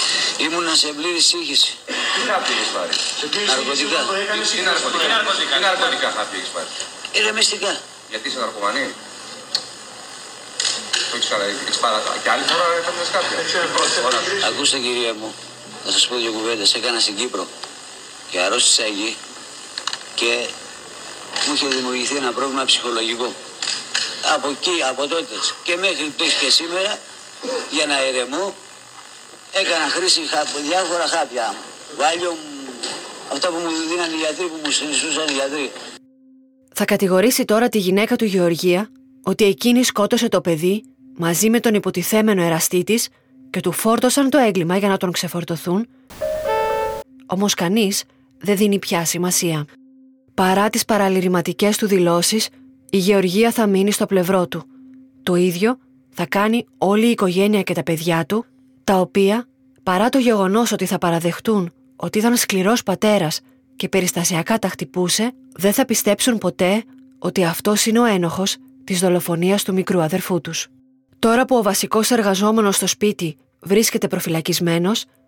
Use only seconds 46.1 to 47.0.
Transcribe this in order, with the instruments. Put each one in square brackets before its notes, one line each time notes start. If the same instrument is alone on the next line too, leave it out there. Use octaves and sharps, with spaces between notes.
[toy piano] C#5 D#5
E5
[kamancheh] A4 [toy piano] C#5 D#5
[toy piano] C5 D5
B4 C#5
C5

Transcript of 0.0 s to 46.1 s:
Ήμουνα σε πλήρη σύγχυση. Τι θα πήγες πάρει; Ναρκωτικά. Τι ναρκωτικά. Τι ναρκωτικά θα πήγες πάρει; Ηρεμιστικά. Γιατί είσαι ναρκωμανή; Το έχεις καλά, έχεις πάρα Και άλλη φορά έκανες κάποια. Την πρώτη φορά. Ακούστε κυρία μου, θα σας πω δύο κουβέντες. Έκανα στην Κύπρο και αρρώστησα εκεί και μου είχε δημιουργηθεί ένα πρόβλημα ψυχολογικό. Από εκεί, από τότε και μέχρι τες και σήμερα, για να ηρεμώ, έκανα χρήση χα- διάφορα χάπια. Βάλιο, αυτά που μου δίνανε οι γιατροί, που μου συνιστούσαν οι γιατροί. Θα κατηγορήσει τώρα τη γυναίκα του Γεωργία ότι εκείνη σκότωσε το παιδί μαζί με τον υποτιθέμενο εραστή της και του φόρτωσαν το έγκλημα για να τον ξεφορτωθούν,